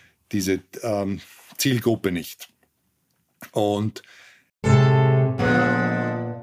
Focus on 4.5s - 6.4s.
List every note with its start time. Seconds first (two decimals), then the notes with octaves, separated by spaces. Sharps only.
4.64 A2 C3 G#3 A4
5.38 A#2 D3 F3 G#3 B3